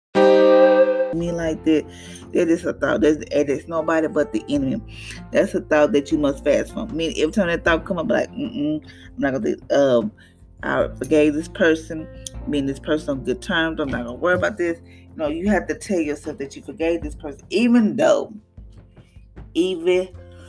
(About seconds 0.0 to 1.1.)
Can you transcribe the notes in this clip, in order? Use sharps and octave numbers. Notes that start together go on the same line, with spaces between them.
G3 D#4 G4 C5